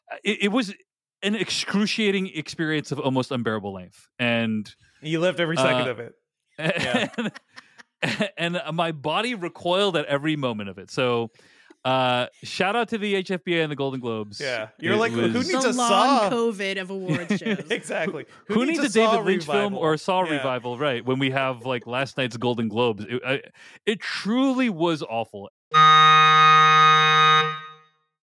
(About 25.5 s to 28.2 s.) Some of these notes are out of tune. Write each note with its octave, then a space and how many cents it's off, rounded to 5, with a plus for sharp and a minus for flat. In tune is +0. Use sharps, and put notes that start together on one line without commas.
D#3 -5 D#6 +0